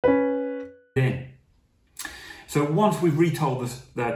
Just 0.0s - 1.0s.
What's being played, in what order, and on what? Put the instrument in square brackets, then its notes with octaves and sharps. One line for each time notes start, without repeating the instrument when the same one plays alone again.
[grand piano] C#4 B4